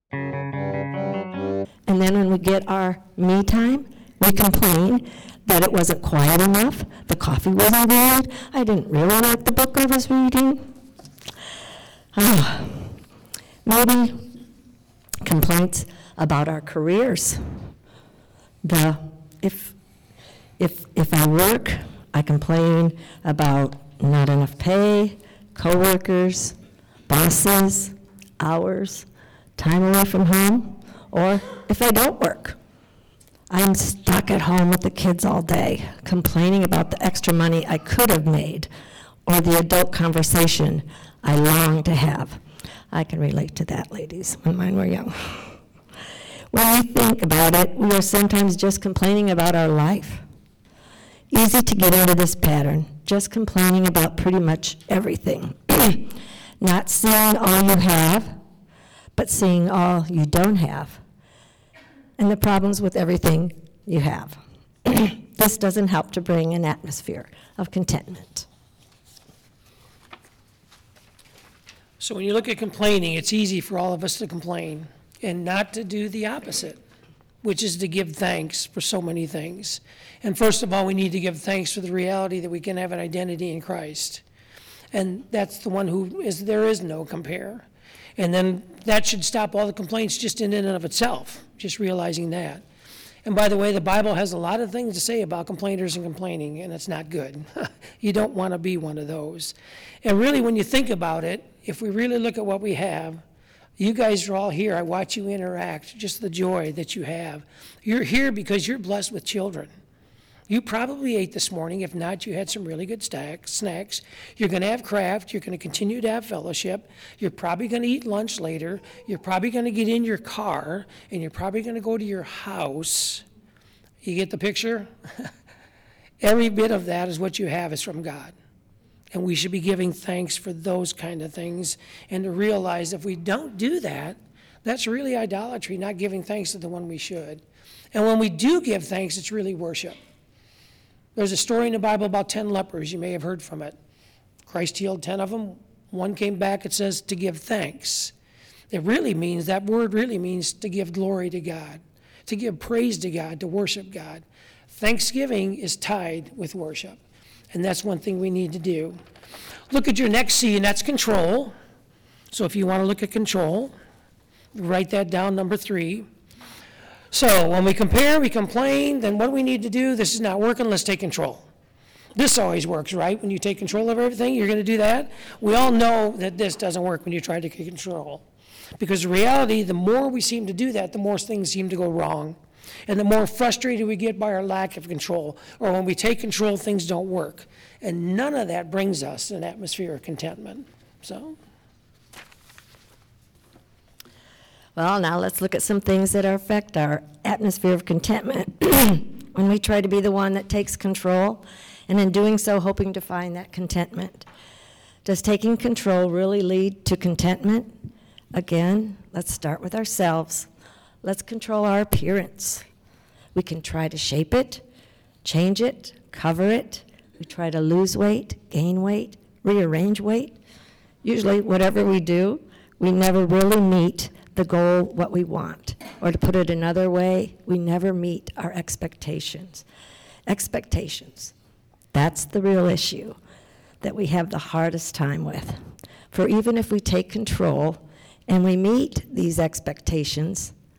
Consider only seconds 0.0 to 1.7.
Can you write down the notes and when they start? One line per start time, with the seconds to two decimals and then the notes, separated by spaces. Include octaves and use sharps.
0.13 F#2 C#3 F#3
0.33 C#3
0.53 G2 C#3 G3
0.74 C#3
0.93 G2 F#3 G3
1.14 F#3
1.34 G2 G3 C#4